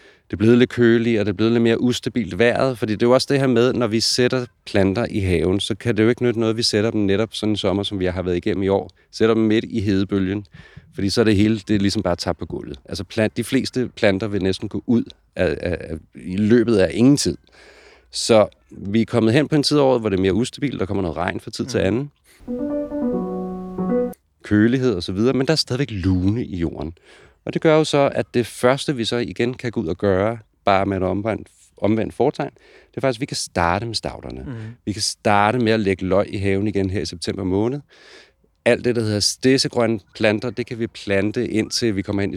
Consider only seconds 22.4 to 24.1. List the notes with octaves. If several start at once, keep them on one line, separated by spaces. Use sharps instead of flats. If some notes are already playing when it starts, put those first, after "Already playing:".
B3 B4
D4 D5
D4 D5
D4 D5
B3 B4
F#3 F#4
F#3 F#4
B3 B4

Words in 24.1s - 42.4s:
kølighed og så videre, men der er stadigvæk lune i jorden. Og det gør jo så, at det første, vi så igen kan gå ud og gøre, bare med et omvendt, omvendt fortegn, det er faktisk, at vi kan starte med stavterne. Mm. Vi kan starte med at lægge løg i haven igen her i september måned. Alt det, der hedder stedsegrønne planter, det kan vi plante indtil vi kommer ind i